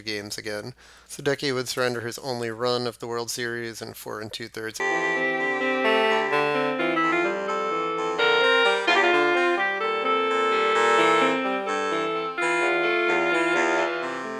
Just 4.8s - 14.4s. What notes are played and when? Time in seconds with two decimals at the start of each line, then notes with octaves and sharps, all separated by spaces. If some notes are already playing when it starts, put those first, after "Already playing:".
Already playing: F2 G4
4.91 E3
5.15 C4
5.38 D3
5.61 C4
5.85 A3
6.08 D2
6.31 D3
6.55 C4
6.78 E3 F4
6.95 E4
7.01 F2
7.13 F4
7.25 G3
7.48 F2 A4
7.71 E3
7.95 F2
8.18 D3 A#4
8.41 C4
8.65 G3
8.88 E2 F4
8.96 G4
9.03 F4
9.12 D3
9.35 C4
9.57 G3 G4
9.81 A#2 A4
10.04 C4 A4
10.28 A#2
10.51 G3
10.75 A#2
10.98 E3
11.21 C4
11.45 G3
11.67 G2 A4
11.91 E3
12.14 C4
12.37 E3 F4
12.61 E2
12.83 A3
13.07 E2
13.31 E3
13.54 E2
13.77 E3
14.00 C3
14.23 A3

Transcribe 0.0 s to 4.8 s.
games again. Sadecki would surrender his only run of the World Series in four and two thirds